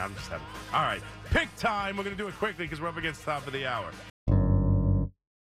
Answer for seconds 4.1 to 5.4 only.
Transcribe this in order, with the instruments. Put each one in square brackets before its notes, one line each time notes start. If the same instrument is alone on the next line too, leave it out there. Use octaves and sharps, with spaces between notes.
[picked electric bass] G1 F#2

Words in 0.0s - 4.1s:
I'm just having fun. All right. Pick time. We're going to do it quickly because we're up against the top of the hour.